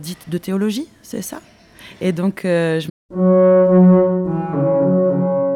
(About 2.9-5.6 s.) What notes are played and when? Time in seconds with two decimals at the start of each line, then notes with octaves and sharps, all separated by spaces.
3.13 F#3
3.70 F#3
4.27 E3
4.55 C#3
4.83 F#3
5.11 C#3